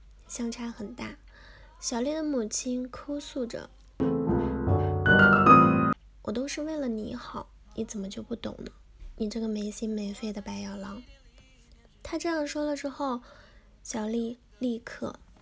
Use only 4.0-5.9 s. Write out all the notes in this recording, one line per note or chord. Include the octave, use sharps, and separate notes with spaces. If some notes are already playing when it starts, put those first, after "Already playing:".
Already playing: E2 C#3 E3 A3 C4
C#2 C3 F3 A3
F#2 D3 F#3
G1 G2 D#3 F#3 F#6
F6
E6
A2 E3 G3 C4 F4 D#6